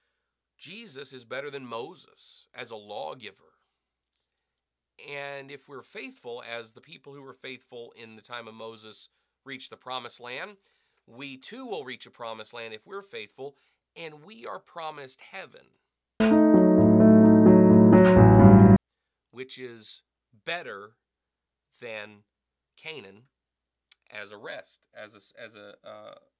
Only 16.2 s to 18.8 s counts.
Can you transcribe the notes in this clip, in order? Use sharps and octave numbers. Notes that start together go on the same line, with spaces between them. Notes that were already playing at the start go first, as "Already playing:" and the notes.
Already playing: A3
D#4
F#3
A2
A3
D#4
F#3
A2
F#3
A1
G2